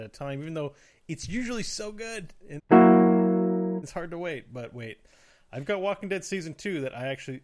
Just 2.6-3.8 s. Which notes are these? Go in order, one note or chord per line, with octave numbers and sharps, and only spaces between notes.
F#3 A#3 E4 F#4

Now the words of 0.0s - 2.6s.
at a time, even though it's usually so good and